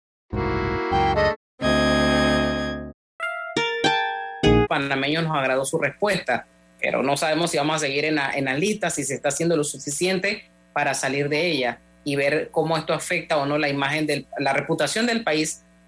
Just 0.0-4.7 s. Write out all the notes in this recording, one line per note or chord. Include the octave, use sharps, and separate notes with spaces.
F#1 C2 G#2 A#3 E4 F#4
C#2 F#2 G5
G#3 A3 D4 D#5
D2 C4 D#5 G#6
E5 F5
A#4 A6
G5 A5 G#6
A#1 D#3 G#4 F#5